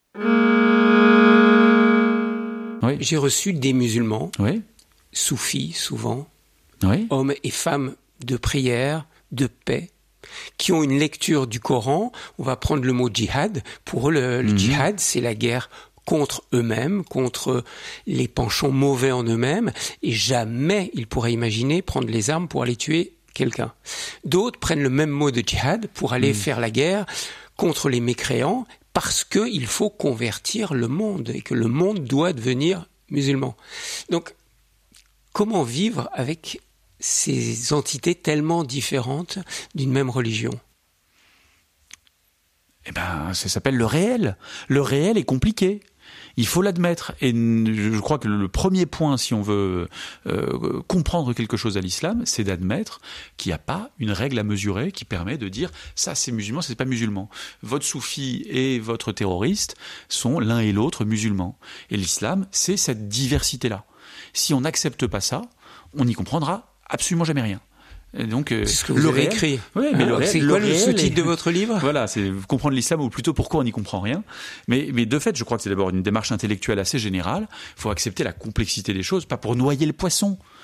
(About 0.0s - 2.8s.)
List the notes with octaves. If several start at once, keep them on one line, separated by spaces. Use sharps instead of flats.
G#3 A#3